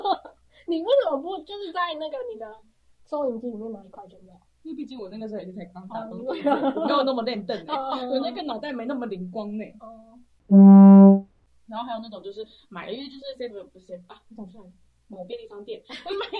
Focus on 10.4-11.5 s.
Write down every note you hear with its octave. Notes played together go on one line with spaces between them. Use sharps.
G3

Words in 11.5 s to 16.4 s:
然后还有那种就是买了，因为就是 seven 不是啊，我讲出来 某便利商店， 我买